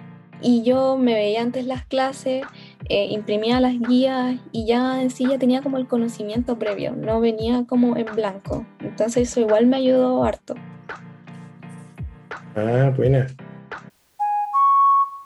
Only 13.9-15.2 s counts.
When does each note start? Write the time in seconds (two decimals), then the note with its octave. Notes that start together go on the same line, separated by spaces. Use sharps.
14.20 G#5
14.53 C#6